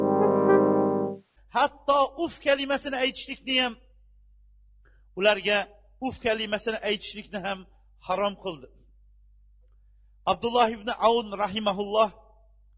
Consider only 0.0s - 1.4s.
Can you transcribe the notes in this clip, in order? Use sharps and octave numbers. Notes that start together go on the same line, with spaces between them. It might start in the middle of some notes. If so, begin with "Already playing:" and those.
Already playing: G#2 D#3 G3 C4
G#4
G4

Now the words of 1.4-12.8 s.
hatto uf kalimasini aytishlikni ham ularga uf kalimasini aytishlikni ham harom qildi. Abdulloh ibn avun rahimaulloh